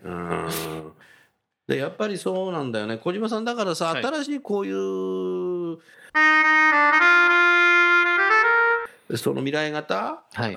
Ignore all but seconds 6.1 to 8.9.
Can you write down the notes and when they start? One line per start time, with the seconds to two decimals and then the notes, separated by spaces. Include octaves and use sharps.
6.15 D#4
6.43 D#4
6.72 D4
6.92 D#4
7.00 F4
7.29 F4
8.05 F4
8.18 G4
8.30 A4
8.43 A#4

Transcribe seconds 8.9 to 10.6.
その未来型、はい。